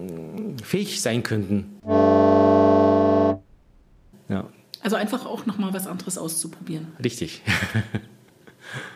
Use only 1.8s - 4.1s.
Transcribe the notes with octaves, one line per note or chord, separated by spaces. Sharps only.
G2 A3